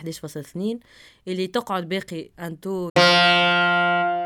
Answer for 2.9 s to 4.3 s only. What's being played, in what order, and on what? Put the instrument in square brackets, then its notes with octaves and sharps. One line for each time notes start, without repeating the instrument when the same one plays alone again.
[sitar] F3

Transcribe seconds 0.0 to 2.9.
11.2 اللي تقعد باقي أنتو